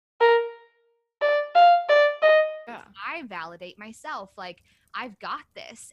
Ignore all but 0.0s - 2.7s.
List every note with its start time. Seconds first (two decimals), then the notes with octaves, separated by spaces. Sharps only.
0.21 A#4
1.22 D5
1.55 F5
1.89 D5
2.22 D#5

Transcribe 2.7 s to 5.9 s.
Yeah. I validate myself. Like I've got this.